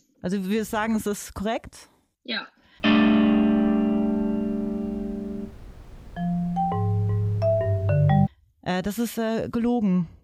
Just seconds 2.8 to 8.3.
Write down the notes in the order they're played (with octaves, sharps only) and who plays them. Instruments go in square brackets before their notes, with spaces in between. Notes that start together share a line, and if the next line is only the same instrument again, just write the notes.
[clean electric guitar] G3 A3 D4 D#5
[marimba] F3
G5
G#2
G#2
E5
G2
D3
G3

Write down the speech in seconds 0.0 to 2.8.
Also wir sagen, es ist korrekt. Ja.